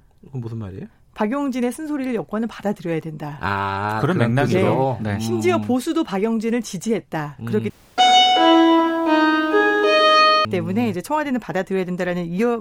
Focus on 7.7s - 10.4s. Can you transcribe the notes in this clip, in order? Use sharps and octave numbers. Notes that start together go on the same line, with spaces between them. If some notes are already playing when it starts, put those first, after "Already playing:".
F#5
E4
D#4
G#4
D#5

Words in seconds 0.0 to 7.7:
무슨 말이에요? 박용진의 쓴소리를 여권은 받아들여야 된다. 아, 그런 맥락이죠. 네. 네. 심지어 음. 보수도 박용진을 지지했다. 그렇기